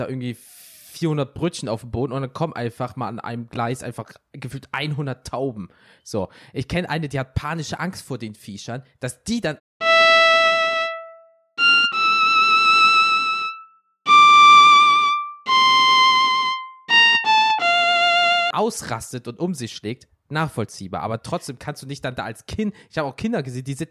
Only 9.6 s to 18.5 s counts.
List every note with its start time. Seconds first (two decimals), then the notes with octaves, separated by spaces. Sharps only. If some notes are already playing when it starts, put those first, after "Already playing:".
9.84 E5
11.60 F6
11.95 E6
14.08 D6
15.49 C6
16.91 A#5
17.26 A5
17.61 F5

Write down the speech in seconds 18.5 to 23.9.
ausrastet und um sich schlägt nachvollziehbar. Aber trotzdem kannst du nicht dann da als Kind, ich habe auch Kinder gesehen, die sind